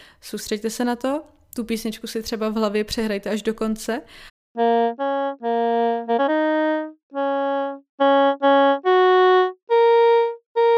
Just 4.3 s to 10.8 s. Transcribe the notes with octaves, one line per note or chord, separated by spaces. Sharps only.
A#3
C#4
A#3
A#3
C#4
D#4
C#4
C#4
C#4
F#4
A#4
A#4